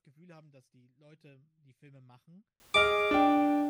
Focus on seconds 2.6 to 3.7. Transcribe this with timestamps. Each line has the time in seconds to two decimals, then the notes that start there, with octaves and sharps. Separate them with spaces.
2.74 G#4 D#5 D6 F6
3.11 D4 G5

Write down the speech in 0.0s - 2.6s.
Gefühl haben, dass die Leute, die Filme machen,